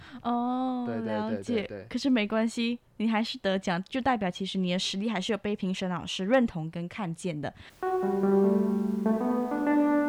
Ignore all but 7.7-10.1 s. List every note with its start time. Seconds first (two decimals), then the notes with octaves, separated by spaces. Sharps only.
7.83 F#4
8.03 G3
8.23 G3
8.44 A3
9.06 A3
9.21 B3
9.51 D4
9.67 D4